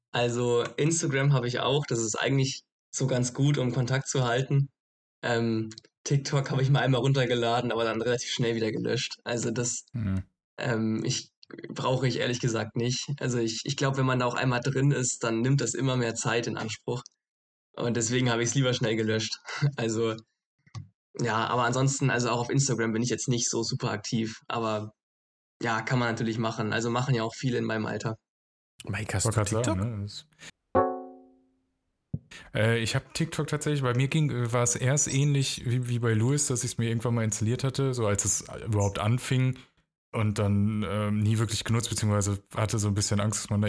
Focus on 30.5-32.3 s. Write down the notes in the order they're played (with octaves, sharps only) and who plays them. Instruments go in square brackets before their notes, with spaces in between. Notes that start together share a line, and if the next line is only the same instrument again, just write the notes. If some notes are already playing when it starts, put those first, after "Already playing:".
[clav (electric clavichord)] C4 F#4 A4 C#5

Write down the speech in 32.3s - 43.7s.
äh, ich habe TikTok tatsächlich, bei mir ging, war es erst ähnlich wie, wie bei Louis, dass ich es mir irgendwann mal installiert hatte, so als es überhaupt anfing und dann ähm, nie wirklich genutzt, beziehungsweise hatte so ein bisschen Angst, dass man da